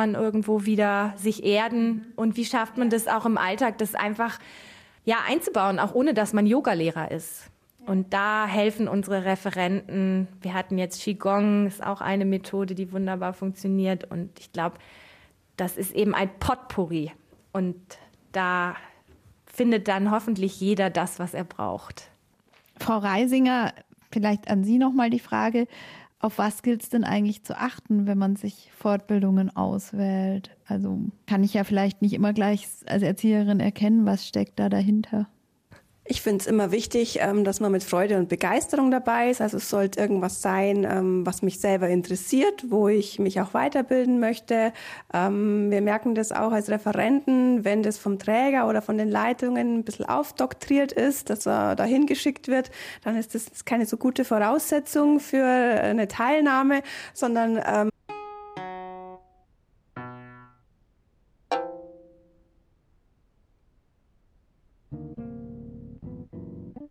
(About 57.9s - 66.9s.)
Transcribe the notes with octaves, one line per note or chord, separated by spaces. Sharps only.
G#4
F#3
B2
E3 F3 G5
D#2 D3 D#3 A#3
D1 C3 A#3 C4
G#1 F2 A#2 B3
F1 F#2 A#2 E3
B3 D4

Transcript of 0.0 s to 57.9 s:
man irgendwo wieder sich erden und wie schafft man das auch im Alltag, das einfach ja einzubauen, auch ohne dass man Yogalehrer ist. Und da helfen unsere Referenten. Wir hatten jetzt Qigong, ist auch eine Methode, die wunderbar funktioniert. Und ich glaube, das ist eben ein Potpourri. Und da findet dann hoffentlich jeder das, was er braucht. Frau Reisinger, Vielleicht an Sie nochmal die Frage, auf was gilt es denn eigentlich zu achten, wenn man sich Fortbildungen auswählt? Also kann ich ja vielleicht nicht immer gleich als Erzieherin erkennen, was steckt da dahinter. Ich finde es immer wichtig, ähm, dass man mit Freude und Begeisterung dabei ist. Also es sollte irgendwas sein, ähm, was mich selber interessiert, wo ich mich auch weiterbilden möchte. Ähm, wir merken das auch als Referenten, wenn das vom Träger oder von den Leitungen ein bisschen aufdoktriert ist, dass er dahin geschickt wird, dann ist das keine so gute Voraussetzung für eine Teilnahme, sondern